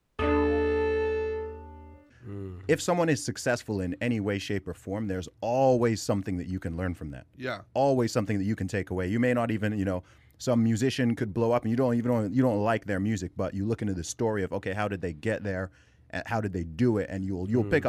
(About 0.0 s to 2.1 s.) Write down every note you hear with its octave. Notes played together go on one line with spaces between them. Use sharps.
D#2 D4 A4 D#6